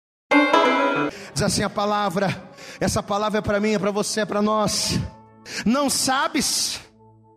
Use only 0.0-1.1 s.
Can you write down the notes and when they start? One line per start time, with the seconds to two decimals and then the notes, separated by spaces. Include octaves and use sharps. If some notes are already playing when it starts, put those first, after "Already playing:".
0.31 C#4 D4 C5
0.53 E4 G#4
0.65 C4 B4
0.79 C#4
0.95 D3